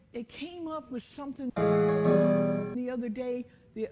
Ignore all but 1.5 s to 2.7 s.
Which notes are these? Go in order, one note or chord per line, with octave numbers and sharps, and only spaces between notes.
A2 E3 G#3 F5
F#5
C#5
E2 B2 G3 C#5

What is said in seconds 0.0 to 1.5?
they came up with something